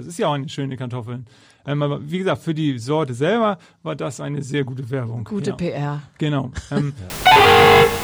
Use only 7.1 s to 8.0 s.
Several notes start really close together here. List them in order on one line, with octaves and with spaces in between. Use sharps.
F#5 A5 G#4 G5 A#4